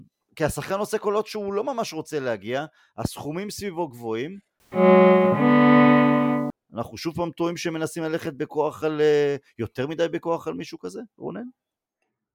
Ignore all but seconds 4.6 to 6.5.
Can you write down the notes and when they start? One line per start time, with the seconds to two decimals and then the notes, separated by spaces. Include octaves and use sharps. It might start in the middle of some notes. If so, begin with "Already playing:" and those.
4.74 F#3 G#3
5.37 D3 B3